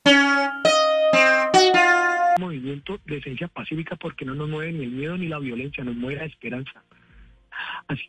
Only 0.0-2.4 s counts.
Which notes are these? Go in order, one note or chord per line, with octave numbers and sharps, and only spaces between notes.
C#4
D#5
C4
F#4
F4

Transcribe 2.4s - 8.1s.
movimiento de esencia pacífica porque no nos mueve ni el miedo ni la violencia, nos mueve la esperanza. Así